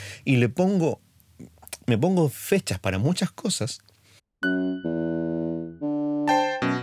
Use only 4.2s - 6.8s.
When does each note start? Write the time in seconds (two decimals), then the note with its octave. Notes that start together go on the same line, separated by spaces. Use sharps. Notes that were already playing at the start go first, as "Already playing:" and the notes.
4.43 F#2 F#6
4.84 E2
5.82 D3
6.28 C5 G5 A5
6.62 F#2 B2